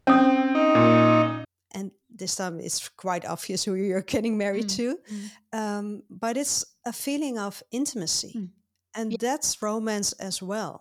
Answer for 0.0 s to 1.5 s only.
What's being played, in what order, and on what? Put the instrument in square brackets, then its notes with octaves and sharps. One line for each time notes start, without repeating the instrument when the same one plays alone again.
[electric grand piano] C4 [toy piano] C#4 D#6
[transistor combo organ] D#4
[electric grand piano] A#2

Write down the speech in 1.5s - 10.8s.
and this time it's quite obvious who you're getting married Mm. to. Mm. Um, but it's a feeling of intimacy. Mm. And that's romance as well.